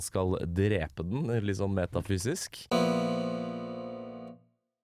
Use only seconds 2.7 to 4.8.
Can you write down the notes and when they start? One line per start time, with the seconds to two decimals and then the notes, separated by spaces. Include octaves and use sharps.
2.72 A#1 F3 B3 E4